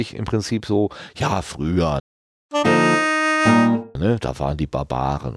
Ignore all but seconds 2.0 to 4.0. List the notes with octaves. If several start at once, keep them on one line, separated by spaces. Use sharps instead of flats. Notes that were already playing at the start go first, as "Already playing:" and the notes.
D4
D3 F3 A#3 D#4 F4
A#2 G3 A#3 F4 A#4